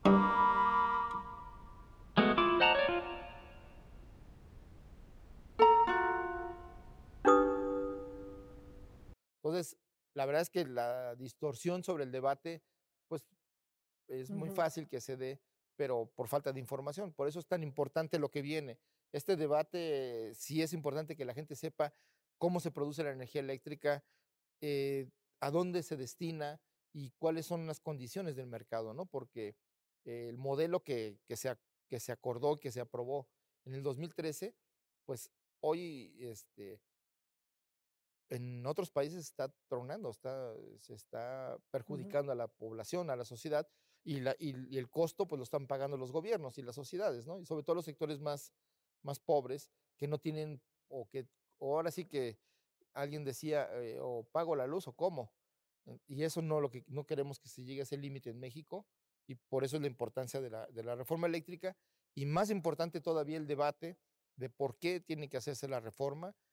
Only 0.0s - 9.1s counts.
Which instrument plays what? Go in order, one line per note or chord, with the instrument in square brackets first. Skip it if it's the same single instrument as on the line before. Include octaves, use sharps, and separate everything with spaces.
[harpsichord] G2 [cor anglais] A#3 [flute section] B5 D6
[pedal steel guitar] G#3 A3 B3 F#4
E4 F4 D6
C5 D#5 F#5 A5 A#5
C#5 D5
F4
[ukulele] A4 A#5
F4 F#4
[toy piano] D4 D#4 G4 B4 D#6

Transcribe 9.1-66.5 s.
Entonces, la verdad es que la distorsión sobre el debate, pues es muy fácil que se dé, pero por falta de información. Por eso es tan importante lo que viene. Este debate sí es importante que la gente sepa cómo se produce la energía eléctrica, eh, a dónde se destina y cuáles son las condiciones del mercado, ¿no? Porque eh, el modelo que, que, se, que se acordó, que se aprobó en el 2013, pues hoy este, en otros países está tronando, está, se está perjudicando a la población, a la sociedad, y, la, y, y el costo pues lo están pagando los gobiernos y las sociedades, ¿no? Y sobre todo los sectores más, más pobres que no tienen, o que o ahora sí que alguien decía, eh, o pago la luz o cómo. Eh, Y eso no lo que no queremos que se llegue a ese límite en México, y por eso es la importancia de la, de la reforma eléctrica, y más importante todavía el debate de por qué tiene que hacerse la reforma